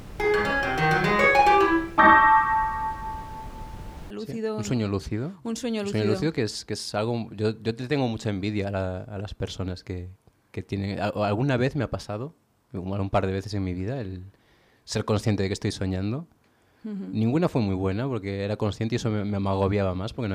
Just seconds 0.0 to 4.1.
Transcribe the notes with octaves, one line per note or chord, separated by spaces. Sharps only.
G#4
G#2
C#4
C3
D#3
F#3
G#3
C#5
G#5
G4
E4
A5 C#6 D6 E6 G6 A#6